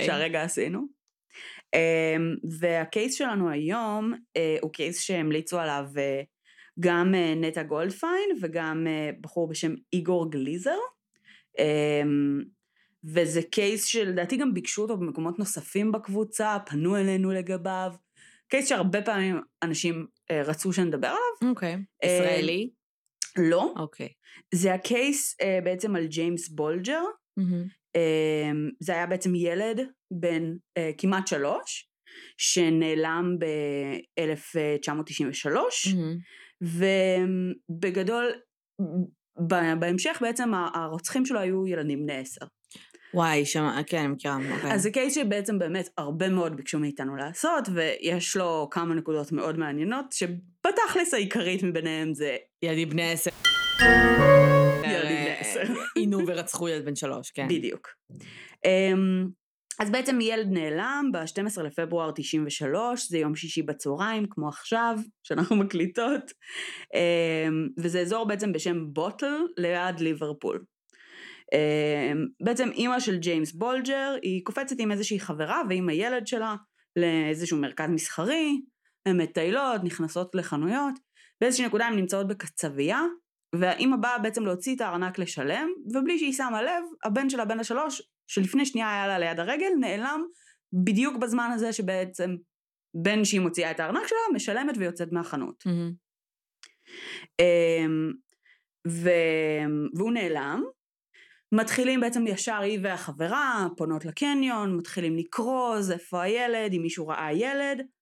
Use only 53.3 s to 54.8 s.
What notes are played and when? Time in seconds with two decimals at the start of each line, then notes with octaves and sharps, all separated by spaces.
53.45 F6 B6 G7
53.79 D1 A#2 A#3 B3 G#6 A#6 F7
54.18 D3 C5 C#5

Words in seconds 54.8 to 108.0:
ילדים בני עשר. עינו ורצחו ילד בן שלוש, כן. בדיוק. אמ, אז בעצם ילד נעלם ב-12 לפברואר 93, זה יום שישי בצהריים, כמו עכשיו, שאנחנו מקליטות, אמ, וזה אזור בעצם בשם בוטל ליד ליברפול. אמ, בעצם אימא של ג'יימס בולג'ר היא קופצת עם איזושהי חברה ועם הילד שלה לאיזשהו מרכז מסחרי, הן מטיילות, נכנסות לחנויות, באיזושהי נקודה הן נמצאות בקצבייה, והאימא באה בעצם להוציא את הארנק לשלם, ובלי שהיא שמה לב, הבן שלה, בן השלוש, שלפני שנייה היה לה ליד הרגל, נעלם בדיוק בזמן הזה שבעצם בין שהיא מוציאה את הארנק שלה, משלמת ויוצאת מהחנות. Mm-hmm. ו... והוא נעלם, מתחילים בעצם ישר היא והחברה, פונות לקניון, מתחילים לקרוז, איפה הילד, אם מישהו ראה ילד,